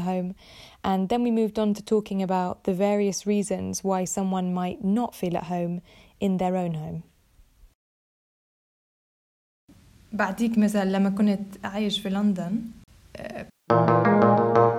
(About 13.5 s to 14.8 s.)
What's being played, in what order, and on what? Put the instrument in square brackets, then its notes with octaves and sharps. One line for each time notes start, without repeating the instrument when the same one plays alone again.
[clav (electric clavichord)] A#2 [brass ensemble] E3
[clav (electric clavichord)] A#2
[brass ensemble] G#3 [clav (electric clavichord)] A#3
[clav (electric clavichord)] A#2
[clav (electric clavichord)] A#2 [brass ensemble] A#3
[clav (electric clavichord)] A#2